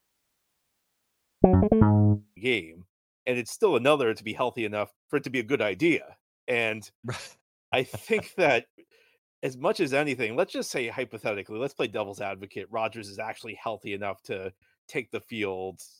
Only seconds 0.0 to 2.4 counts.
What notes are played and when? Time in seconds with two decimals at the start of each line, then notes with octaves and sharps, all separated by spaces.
1.44 F#3
1.53 F#2
1.62 G#3
1.72 A3
1.81 G#2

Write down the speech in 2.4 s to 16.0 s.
game. And it's still another to be healthy enough for it to be a good idea. And I think that as much as anything, let's just say hypothetically, let's play devil's advocate. Rodgers is actually healthy enough to take the field.